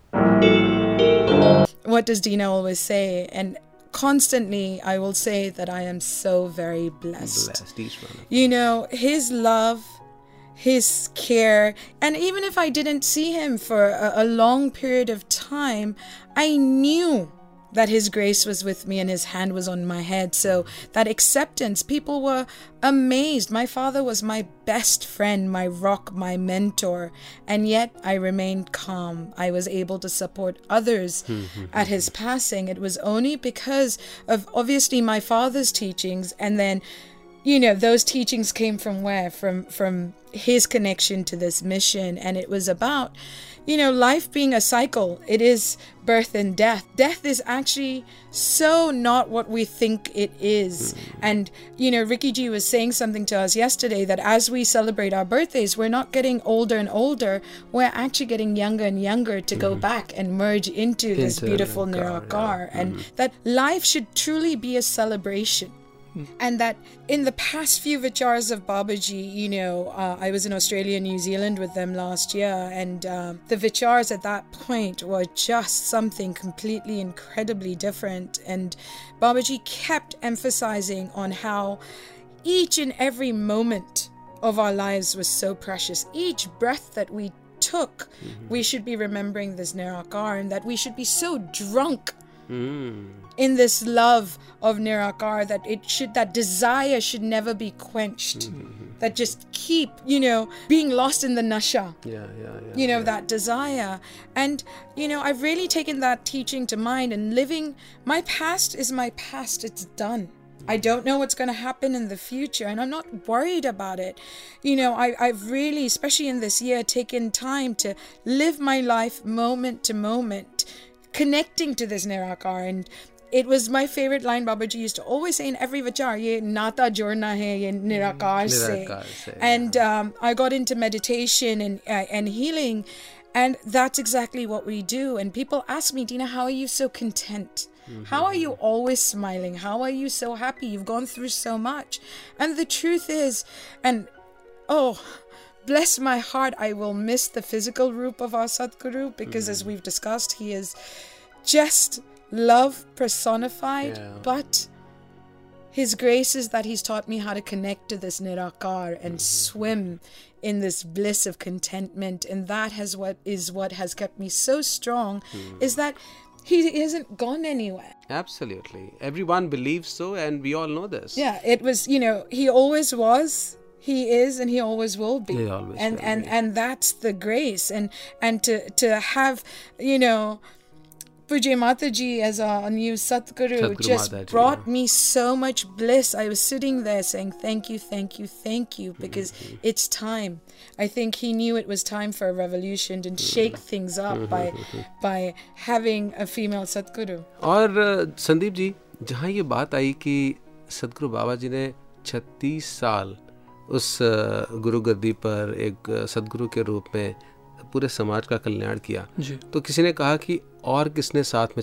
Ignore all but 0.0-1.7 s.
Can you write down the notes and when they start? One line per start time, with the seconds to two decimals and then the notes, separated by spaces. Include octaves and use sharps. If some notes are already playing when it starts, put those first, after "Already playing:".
0.13 A#1 A2 G3 A#3
0.42 F#4 A4
0.99 G4 A#4
1.27 G1 F#2 D3 A4 C5
1.42 C5 D#5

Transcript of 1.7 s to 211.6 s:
what does Dina always say? And constantly, I will say that I am so very blessed. Blessed You know, his love, his care, and even if I didn't see him for a, a long period of time, I knew that his grace was with me and his hand was on my head. So that acceptance, people were amazed. My father was my best friend, my rock, my mentor, and yet I remained calm. I was able to support others hmm, hmm, hmm, at his passing. It was only because of obviously my father's teachings and then you know those teachings came from where? From from his connection to this mission. And it was about you know life being a cycle. It is birth and death. Death is actually so not what we think it is. Hmm. And you know ricky g was saying something to us yesterday that as we celebrate our birthdays we're not getting older and older. We're actually getting younger and younger to go hmm. back and merge into this Into beautiful Nirakar, nirakar and hmm. that life should truly be a celebration and that in the past few vichars of Babaji, you know, uh, I was in Australia and New Zealand with them last year, and uh, the vichars at that point were just something completely incredibly different. And Babaji kept emphasizing on how each and every moment of our lives was so precious. Each breath that we took, we should be remembering this Nirakar, and that we should be so drunk Mm. in this love of Nirakar that it should that desire should never be quenched. Mm-hmm. That just keep, you know, being lost in the nasha. Yeah, yeah, yeah. You know, yeah. that desire. And, you know, I've really taken that teaching to mind and living my past is my past. It's done. I mm. don't know what's going to happen in the future, and I'm not worried about it. You know, I, I've really, especially in this year, taken time to live my life moment to moment, connecting to this Nirakar. And it was my favorite line Babaji used to always say in every vichar, ye nata jorna hai, ye Nirakar se. Nirakar se, And um, I got into meditation and, uh, and healing, and that's exactly what we do. And people ask me, Dina, how are you so content? How are you always smiling? How are you so happy? You've gone through so much. And the truth is, and oh, bless my heart, I will miss the physical roop of our Sadhguru because, as mm. we've discussed, he is just love personified, Yeah. but his grace is that he's taught me how to connect to this nirakar and mm-hmm. swim in this bliss of contentment and that has what is what has kept me so strong hmm. is that he isn't gone anywhere Absolutely. Everyone believes so, and we all know this. yeah it was you know he always was he is and he always will be He always and will and be. and that's the grace and and to to have you know Pujya Mataji as our new Satguru Sadhguru just Mataji, brought yeah. me so much bliss. I was sitting there saying, Thank you, thank you, thank you, because Mm-hmm. it's time. I think he knew it was time for a revolution and shake Mm-hmm. things up by by having a female Satguru. और अ, संदीप जी जहाँ ये बात आई कि सदगुरु बाबा जी ने 36 साल उस गुरु गद्दी पर एक सदगुरु के रूप में पूरे समाज का कल्याण किया। जी। तो किसी ने कहा कि और किसने साथ में